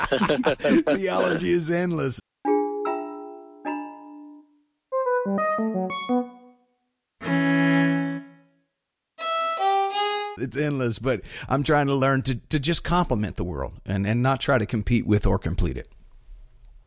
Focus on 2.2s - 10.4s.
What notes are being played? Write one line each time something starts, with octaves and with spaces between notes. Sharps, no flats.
D4 F4 G#4
F4 E5 G5 A#5 B5 E6
D4 D#5 A#5 B5
C5
B4
G3
D#5
A3
F#3
C#6
B3
E3 C#4
E5
G4
G#4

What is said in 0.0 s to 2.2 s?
theology is endless.